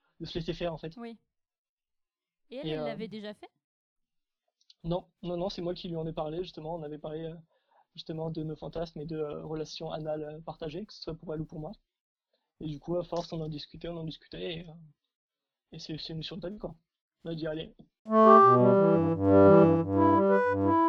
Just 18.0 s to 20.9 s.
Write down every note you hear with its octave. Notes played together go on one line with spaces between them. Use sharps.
A3
G4
B2
G3
E3
G2
G2
G3
E3
G2
G2
E4
G3
B4
G2
E4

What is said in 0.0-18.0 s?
de se laisser faire en fait. Oui. Et elle, elle euh, l'avait déjà fait? Non, non, non, c'est moi qui lui en ai parlé justement. On avait parlé euh, justement de nos fantasmes et de euh, relations anales partagées, que ce soit pour elle ou pour moi. Et du coup, à force, on en discutait, on en discutait, et, euh, et c'est c'est une ta vie, quoi. On a dit, allez,